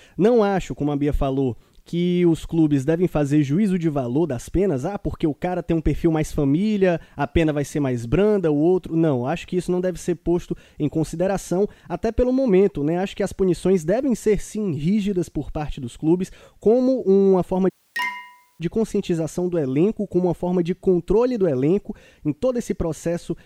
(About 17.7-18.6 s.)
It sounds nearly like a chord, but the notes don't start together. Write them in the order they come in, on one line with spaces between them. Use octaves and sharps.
A#6 B5 C7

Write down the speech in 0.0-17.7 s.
Não acho, como a Bia falou, que os clubes devem fazer juízo de valor das penas, ah, porque o cara tem um perfil mais família, a pena vai ser mais branda, o outro. Não, acho que isso não deve ser posto em consideração, até pelo momento, né? Acho que as punições devem ser sim rígidas por parte dos clubes, como uma forma